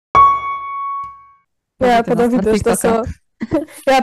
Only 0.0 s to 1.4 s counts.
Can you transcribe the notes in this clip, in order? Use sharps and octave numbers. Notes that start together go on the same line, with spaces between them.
C#6